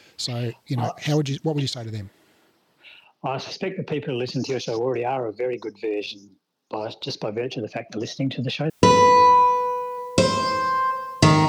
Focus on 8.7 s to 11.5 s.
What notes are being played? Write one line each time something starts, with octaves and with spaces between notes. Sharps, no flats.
B4
C5
D#3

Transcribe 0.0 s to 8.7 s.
So, you know, how would you what would you say to them? I suspect the people who listen to your show already are a very good version by just by virtue of the fact they're listening to the show.